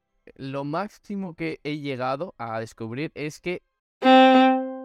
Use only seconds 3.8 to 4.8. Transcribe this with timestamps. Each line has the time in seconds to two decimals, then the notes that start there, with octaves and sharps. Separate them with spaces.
4.04 C4